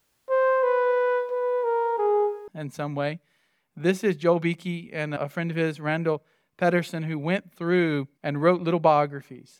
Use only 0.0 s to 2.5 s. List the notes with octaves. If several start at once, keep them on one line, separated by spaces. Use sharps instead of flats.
C5
B4
B4
A#4
G#4